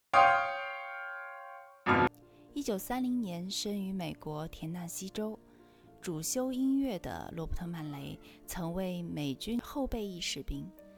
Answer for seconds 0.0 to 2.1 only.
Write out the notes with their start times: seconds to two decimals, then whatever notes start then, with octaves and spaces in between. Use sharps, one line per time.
0.13 C#5 F5 G5 C6 D#6
1.86 G#1 F2 B2 F6